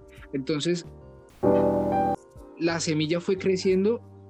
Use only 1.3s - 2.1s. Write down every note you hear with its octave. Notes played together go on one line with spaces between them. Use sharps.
E2 B2 G3 B3 D4
G5